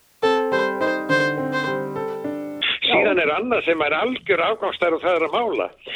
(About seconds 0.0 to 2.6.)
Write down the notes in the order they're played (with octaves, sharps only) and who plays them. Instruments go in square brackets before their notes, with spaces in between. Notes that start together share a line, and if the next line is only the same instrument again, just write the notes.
[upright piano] C4 [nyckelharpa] A4
[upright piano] G3 [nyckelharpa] C5
[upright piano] D#4 [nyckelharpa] C5
[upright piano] D3 [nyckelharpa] C5
[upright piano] C4
[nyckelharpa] C5
[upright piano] G3
A4
D4